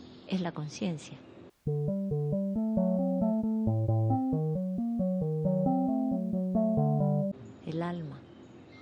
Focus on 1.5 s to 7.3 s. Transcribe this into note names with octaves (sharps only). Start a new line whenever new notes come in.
D3
G3
D3
G3
A3
F#3
C4
A3
A3
A2
A2
C4
D#3
F#3
A#3
F#3
D#3
F#3
C4
A3
F#3
F#3
A3
D3
G3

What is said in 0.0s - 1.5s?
es la conciencia,